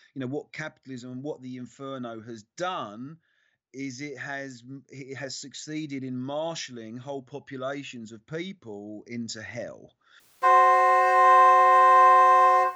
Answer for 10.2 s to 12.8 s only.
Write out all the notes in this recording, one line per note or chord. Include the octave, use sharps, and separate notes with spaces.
F#4 C5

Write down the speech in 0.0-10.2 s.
you know what capitalism and what the inferno has done is it has it has succeeded in marshalling whole populations of people into hell